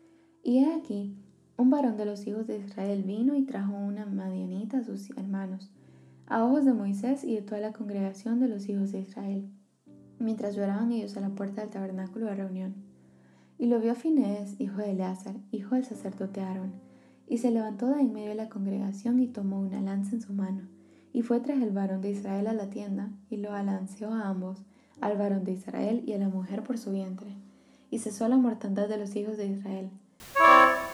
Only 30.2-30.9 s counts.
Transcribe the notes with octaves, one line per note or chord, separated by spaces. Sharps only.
C4 E4 C#5 D5